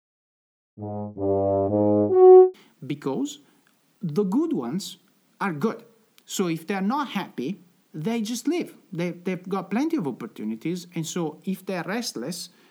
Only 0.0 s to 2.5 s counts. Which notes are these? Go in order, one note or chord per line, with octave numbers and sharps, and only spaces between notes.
G#2
G2
G#2
F#4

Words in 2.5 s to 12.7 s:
because the good ones are good. So if they're not happy, they just leave. They, they've got plenty of opportunities. And so if they're restless,